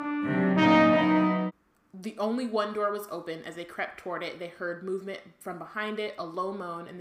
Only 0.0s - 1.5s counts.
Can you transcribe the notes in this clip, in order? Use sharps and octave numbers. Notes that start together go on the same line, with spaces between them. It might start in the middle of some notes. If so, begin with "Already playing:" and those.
Already playing: D4
C3 D#3 F#3
A#2 F#3 A#3 C#4 D#4
D#3 F#3 B3 D#4 E4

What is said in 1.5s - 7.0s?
the only one door was open. As they crept toward it, they heard movement from behind it, a low moan, and